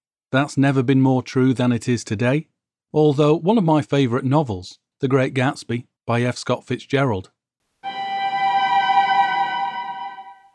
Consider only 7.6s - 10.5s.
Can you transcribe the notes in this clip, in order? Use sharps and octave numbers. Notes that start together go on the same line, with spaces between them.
G5 B5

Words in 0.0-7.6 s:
That's never been more true than it is today, although one of my favourite novels, The Great Gatsby by F. Scott Fitzgerald,